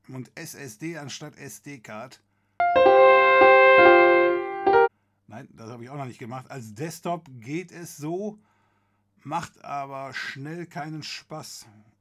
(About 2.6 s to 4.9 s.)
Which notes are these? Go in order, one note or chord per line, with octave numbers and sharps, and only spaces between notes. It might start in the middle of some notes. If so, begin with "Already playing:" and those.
Already playing: F5
C5
G4
C5
G4
F4
G4
G4
A#4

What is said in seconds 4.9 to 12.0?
Nein, das habe ich auch noch nicht gemacht. Als Desktop geht es so, macht aber schnell keinen Spaß.